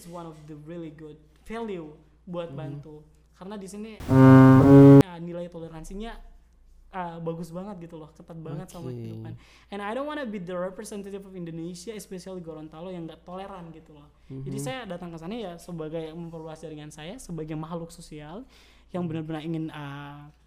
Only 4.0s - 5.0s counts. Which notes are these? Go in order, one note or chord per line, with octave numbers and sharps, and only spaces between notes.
C3
C#3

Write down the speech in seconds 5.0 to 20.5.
uh, nilai toleransinya uh, bagus banget gitu loh ketat banget sama Oke. kehidupan and I don't wanna be the representative of Indonesia especially Gorontalo yang gak toleran gitu loh jadi saya datang ke sana ya sebagai memperluas jaringan saya sebagai makhluk sosial yang benar-benar ingin uh,